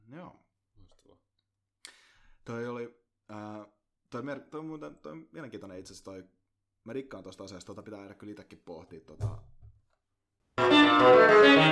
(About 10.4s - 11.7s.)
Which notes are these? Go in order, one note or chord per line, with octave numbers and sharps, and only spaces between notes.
A#2
D4
A#2
B2
A3
G#3
C#4
D#3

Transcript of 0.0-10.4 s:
Joo. Loistavaa. Toi oli, äh, toi, mer- toi, toi, toi mielenkiintoinen itse asiassa toi mä rikkaan tuosta asiasta, tota pitää aina kyllä itsekin pohtia tota